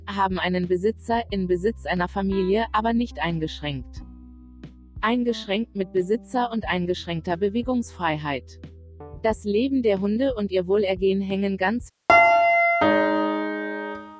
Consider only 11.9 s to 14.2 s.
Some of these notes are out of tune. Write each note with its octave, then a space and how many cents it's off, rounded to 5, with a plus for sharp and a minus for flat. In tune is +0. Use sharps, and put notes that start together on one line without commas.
F5 -35 A5 +0
G#3 +0 D#4 +0 D5 -45